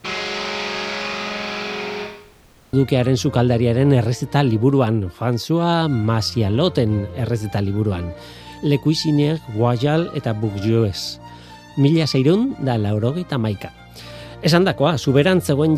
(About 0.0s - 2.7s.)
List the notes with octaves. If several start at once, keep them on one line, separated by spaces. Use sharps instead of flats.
F#3 G#3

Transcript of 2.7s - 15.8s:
dukearen sukaldariaren errezeta liburuan, François Masialoten errezeta liburuan. Le Cuisinier, Guayal eta Bourgeois. Mila zeirun da laurogeita maika. Esan dakoa, zuberan zegoen